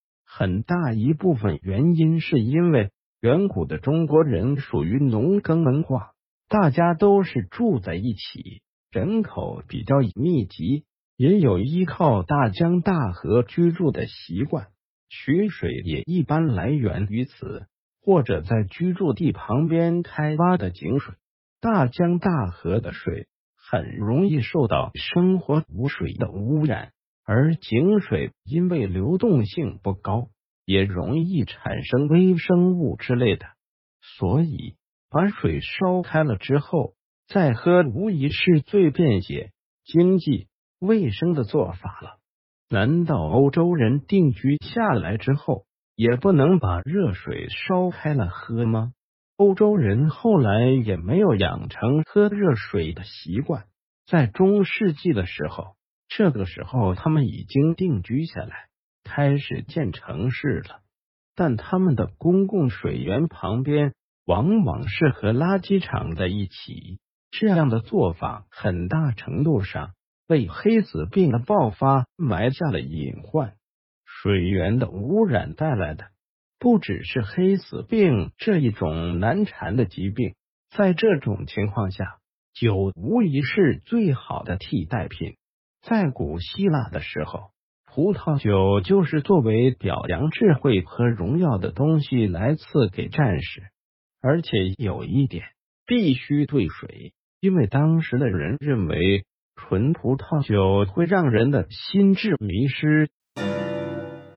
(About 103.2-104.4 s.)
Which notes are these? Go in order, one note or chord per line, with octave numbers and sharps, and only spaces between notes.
G2 C#3 E3 F4 D5 A#5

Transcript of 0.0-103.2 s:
很大一部分原因是因为远古的中国人属于农耕文化，大家都是住在一起，人口比较密集。也有依靠大江大河居住的习惯，取水也一般来源于此，或者在居住地旁边开挖的井水。大江大河的水很容易受到生活污水的污染，而井水因为流动性不高，也容易产生微生物之类的，所以把水烧开了之后再喝，无疑是最便捷、经济。卫生的做法了？难道欧洲人定居下来之后也不能把热水烧开了喝吗？欧洲人后来也没有养成喝热水的习惯。在中世纪的时候，这个时候他们已经定居下来，开始建城市了。但他们的公共水源旁边往往是和垃圾场在一起，这样的做法很大程度上。为黑死病的爆发埋下了隐患。水源的污染带来的不只是黑死病这一种难缠的疾病，在这种情况下，酒无疑是最好的替代品。在古希腊的时候，葡萄酒就是作为表扬智慧和荣耀的东西来赐给战士。而且有一点必须兑水，因为当时的人认为。纯葡萄酒会让人的心智迷失。